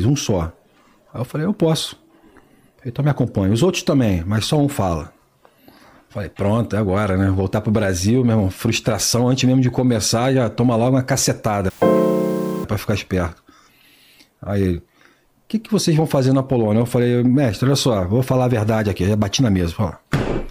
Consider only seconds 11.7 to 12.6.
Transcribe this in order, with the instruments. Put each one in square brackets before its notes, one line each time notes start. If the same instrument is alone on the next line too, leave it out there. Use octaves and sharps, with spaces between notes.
[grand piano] D#3 F#3 A3 C5